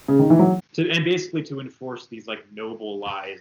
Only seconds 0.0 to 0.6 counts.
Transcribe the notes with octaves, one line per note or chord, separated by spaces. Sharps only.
C#3
D#3
E3
F#3